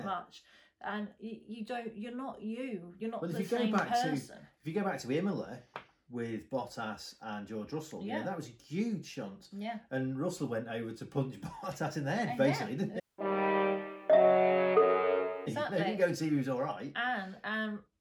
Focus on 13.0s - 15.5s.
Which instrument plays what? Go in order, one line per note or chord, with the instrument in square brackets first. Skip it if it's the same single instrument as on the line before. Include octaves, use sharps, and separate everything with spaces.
[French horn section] D#2 G#2 G3
[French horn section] C#3 F#3 [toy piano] D#5 E5
[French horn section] F#2 [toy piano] A4